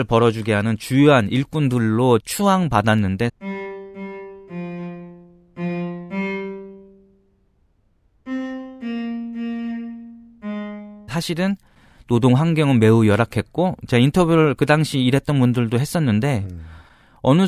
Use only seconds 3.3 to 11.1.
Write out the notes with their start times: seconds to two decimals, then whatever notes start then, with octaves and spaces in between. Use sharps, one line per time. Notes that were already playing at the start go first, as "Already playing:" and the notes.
3.41 G3
3.95 G3
4.49 F3
5.57 F3
6.10 G3
8.26 C4
8.81 A#3
9.34 A#3
10.42 G#3